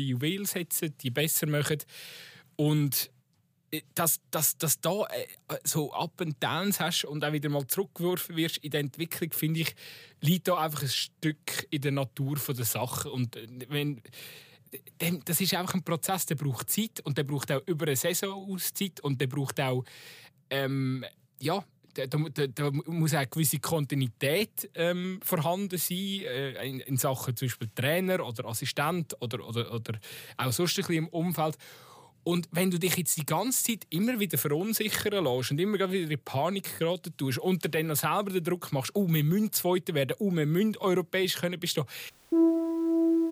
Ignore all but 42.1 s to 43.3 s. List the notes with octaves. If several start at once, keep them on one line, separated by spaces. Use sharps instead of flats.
E4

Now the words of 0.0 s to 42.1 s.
Juwelen setzt, die besser machen. Und äh, dass, dass, dass da äh, so Up and Downs hast und auch wieder mal zurückgeworfen wirst in der Entwicklung, finde ich, liegt da einfach ein Stück in der Natur der Sache. Und äh, wenn, das ist einfach ein Prozess, der braucht Zeit und der braucht auch über eine Saison aus Zeit und der braucht auch ähm, ja, da, da, da, muss auch eine gewisse Kontinuität ähm, vorhanden sein äh, in, in, Sachen zum Beispiel Trainer oder Assistent oder, oder, oder auch sonst ein bisschen im Umfeld. Und wenn du dich jetzt die ganze Zeit immer wieder verunsichern lässt und immer wieder in Panik geraten tust und dir dann selber den Druck machst, oh, wir müssen Zweiter werden, oh, wir müssen europäisch können bestehen,